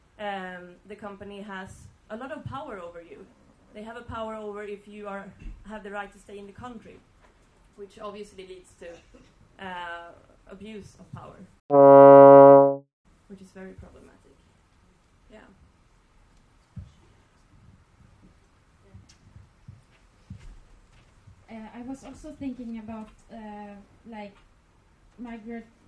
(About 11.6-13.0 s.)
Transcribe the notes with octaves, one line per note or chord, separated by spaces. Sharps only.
C#3